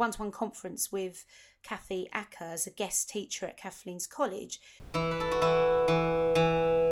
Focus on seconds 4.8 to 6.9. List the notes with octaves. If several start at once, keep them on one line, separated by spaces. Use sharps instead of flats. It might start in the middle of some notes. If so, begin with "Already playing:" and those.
E3 E4
B4
A4
F#4
E3 E4
E3
E3